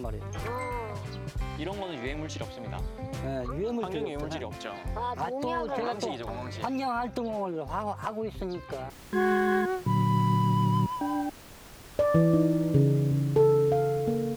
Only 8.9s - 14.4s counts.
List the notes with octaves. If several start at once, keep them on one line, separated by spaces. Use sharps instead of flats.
G#3 F#4 C6 G#6
A#2 D3 F#3 B5
D4 G5
D5
E3
D#4
C#3
C#3
A4
F5
A#3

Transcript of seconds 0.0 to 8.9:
말이에요. 이런 거는 유해 물질 없습니다. 네, 유해물질이 환경에 유해 물질이. 없죠. 아, 아, 또 농약을 제가 또 건강식이죠, 건강식. 환경 활동을 하- 하고 있으니까.